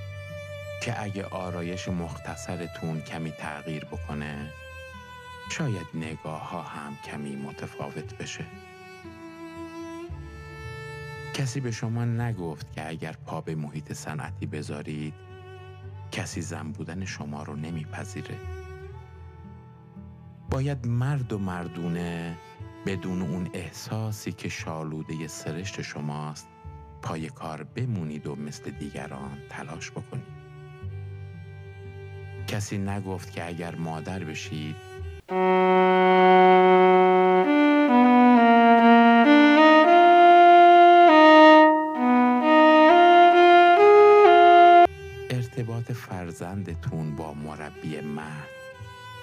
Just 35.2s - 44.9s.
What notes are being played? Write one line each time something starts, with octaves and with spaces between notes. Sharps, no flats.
F#3
D4
B3
A#3
A#3
D4
D#4
F4
D#4
B3
D#4
F4
F4
G#4
F4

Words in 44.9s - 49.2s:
ارتباط فرزندتون با مربی مرد